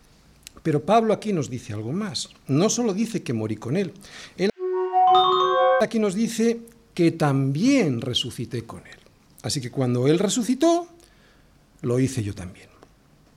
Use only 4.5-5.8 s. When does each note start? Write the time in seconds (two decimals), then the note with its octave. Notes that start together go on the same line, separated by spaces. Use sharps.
4.58 F#4
4.74 A#5
4.91 F#5
5.07 F#4 C6
5.15 D#6
5.23 F#4 C#6
5.32 D#6
5.40 C5 C#6
5.56 F#5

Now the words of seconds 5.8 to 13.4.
aquí nos dice que también resucité con Él. Así que cuando Él resucitó, lo hice yo también.